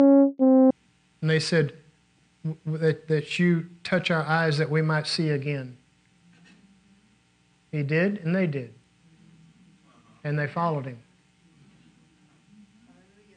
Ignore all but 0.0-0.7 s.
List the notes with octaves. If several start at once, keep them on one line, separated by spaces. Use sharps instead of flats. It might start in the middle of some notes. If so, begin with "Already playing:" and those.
Already playing: C#4
C4